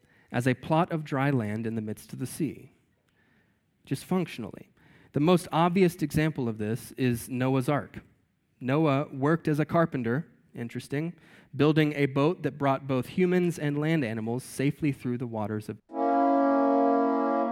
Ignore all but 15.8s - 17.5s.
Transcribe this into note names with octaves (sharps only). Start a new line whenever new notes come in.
A#3 C#4 E4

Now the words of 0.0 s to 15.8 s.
as a plot of dry land in the midst of the sea, just functionally. The most obvious example of this is Noah's Ark. Noah worked as a carpenter, interesting, building a boat that brought both humans and land animals safely through the waters of